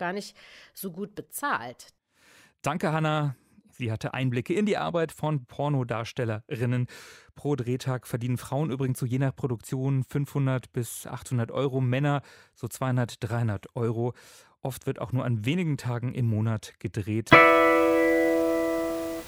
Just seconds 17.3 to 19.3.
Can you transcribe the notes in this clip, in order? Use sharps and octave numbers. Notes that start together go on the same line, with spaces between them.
E4 B4 D5 E5 F#5